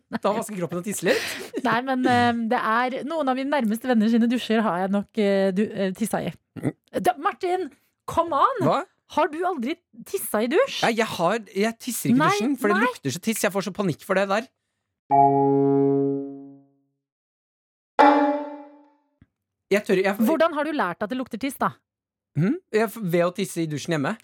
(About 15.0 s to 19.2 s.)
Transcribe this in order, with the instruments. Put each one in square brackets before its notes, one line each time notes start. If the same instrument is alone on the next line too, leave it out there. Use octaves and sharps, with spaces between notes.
[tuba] C#3 [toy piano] F5 G#5
[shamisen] C#4 D4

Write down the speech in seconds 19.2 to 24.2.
Jeg tør, jeg, Hvordan har du lært at det lukter tiss, da? Mm, jeg, ved å tisse i dusjen hjemme.